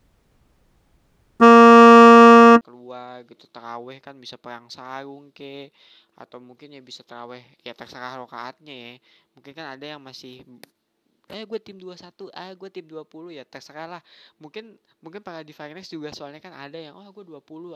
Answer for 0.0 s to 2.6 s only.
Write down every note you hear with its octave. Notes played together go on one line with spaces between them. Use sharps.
A#3